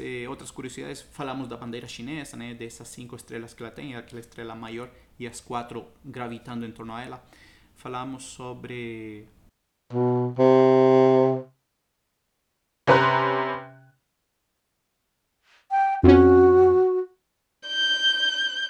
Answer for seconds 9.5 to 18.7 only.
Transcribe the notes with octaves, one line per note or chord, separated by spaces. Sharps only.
B2
C3
C3 C#4 B4 A#5 C6 F#6
G5
F2 C#4 F#4
G6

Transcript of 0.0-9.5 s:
Eh, outras curiosidades, falamos da bandeira chinesa, né, dessas cinco estrelas que ela tem, aquela estrela maior e as quatro gravitando em torno a ela. Falamos sobre